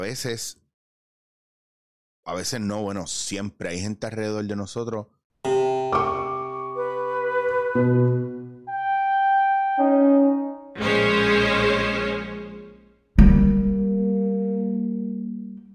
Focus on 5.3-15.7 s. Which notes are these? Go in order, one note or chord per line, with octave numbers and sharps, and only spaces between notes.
C3
C#6 D6
B4
B2
G5
C#4 D#4
A#1 G#3 C#4 C5 C#5
G3 A#3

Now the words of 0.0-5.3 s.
veces, a veces no, bueno, siempre hay gente alrededor de nosotros